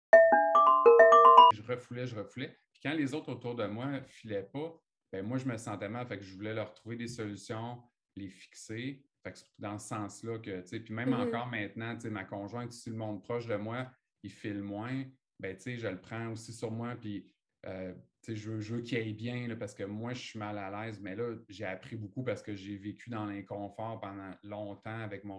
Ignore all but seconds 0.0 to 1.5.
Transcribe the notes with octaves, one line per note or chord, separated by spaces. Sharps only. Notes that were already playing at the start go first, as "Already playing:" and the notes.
E5
D4
D6
C6
A#4
E5
D6
C6
B5